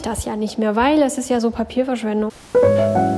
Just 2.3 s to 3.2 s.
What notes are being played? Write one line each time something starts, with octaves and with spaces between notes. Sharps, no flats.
B4
G#2 C#5
E5
F#3 C#4 E4 F#5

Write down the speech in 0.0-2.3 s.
das ja nicht mehr, weil es ist ja so Papierverschwendung